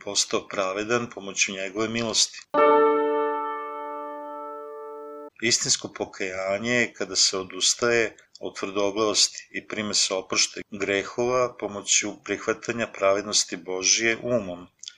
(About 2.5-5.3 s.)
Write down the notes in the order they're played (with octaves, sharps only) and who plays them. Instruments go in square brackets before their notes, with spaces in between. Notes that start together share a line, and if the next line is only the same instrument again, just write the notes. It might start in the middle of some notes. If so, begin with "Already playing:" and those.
[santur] D4 A4